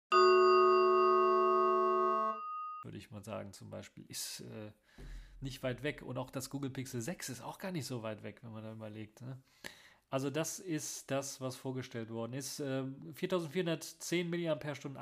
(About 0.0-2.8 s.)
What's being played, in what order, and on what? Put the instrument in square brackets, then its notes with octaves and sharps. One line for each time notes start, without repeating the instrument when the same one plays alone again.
[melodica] A3 [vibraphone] F#4 [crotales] D#6